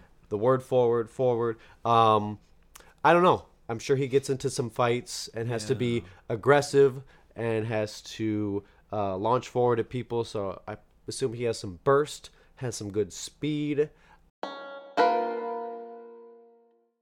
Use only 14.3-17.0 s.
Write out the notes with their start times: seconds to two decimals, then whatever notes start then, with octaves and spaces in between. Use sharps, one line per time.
14.43 C#4
14.97 A#3 F4 A#4 B4